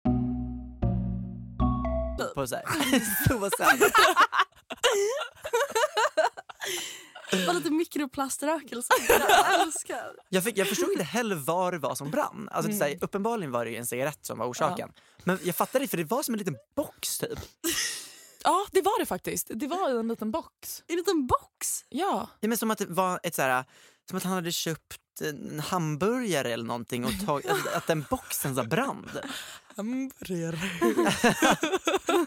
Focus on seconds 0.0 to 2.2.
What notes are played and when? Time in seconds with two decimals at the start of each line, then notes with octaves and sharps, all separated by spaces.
0.05 B1 B2 G#3 B3
0.82 A#1 A#2 F#3 A#3
1.60 B1 B2 G#3 B3 C#6
1.85 E5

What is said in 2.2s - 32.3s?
typ. på så här. så söder. Bara lite mikroplaströkelse. Jag älskar. Jag, fick, jag förstod inte heller vad det var som brann. Alltså, det så här, uppenbarligen var det en cigarett som var orsaken. Men jag fattade inte för det var som en liten box typ. Ja det var det faktiskt. Det var en liten box. En liten box. Ja. Ja, men som att det var ett så här, som att han hade köpt en hamburgare eller någonting och tagit, att, den boxen så brann. Hamburgare.